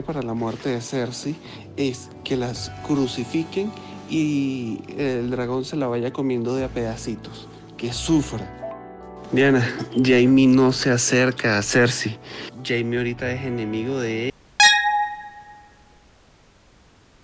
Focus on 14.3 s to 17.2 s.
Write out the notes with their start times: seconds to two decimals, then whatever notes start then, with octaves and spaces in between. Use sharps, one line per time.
14.60 G#5 A#6